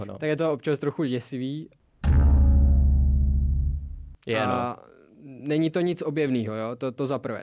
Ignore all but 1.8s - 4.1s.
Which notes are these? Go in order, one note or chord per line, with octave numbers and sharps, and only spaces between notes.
E1 C#2